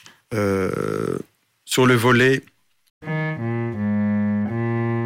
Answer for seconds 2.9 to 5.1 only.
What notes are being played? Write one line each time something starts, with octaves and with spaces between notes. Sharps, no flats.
D#3
A#2
G#2
A#2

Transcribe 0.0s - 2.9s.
Euh, sur le volet